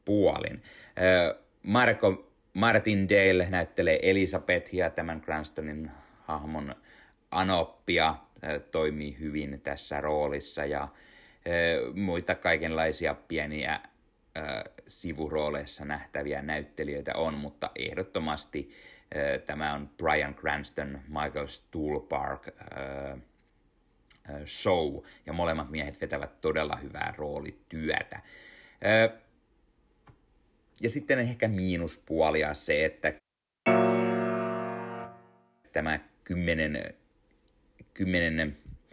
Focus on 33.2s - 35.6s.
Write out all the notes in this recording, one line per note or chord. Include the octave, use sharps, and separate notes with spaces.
A#2 F#3 A#3 E5 C#7 E7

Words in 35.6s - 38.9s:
tämä kymmenen, kymmenen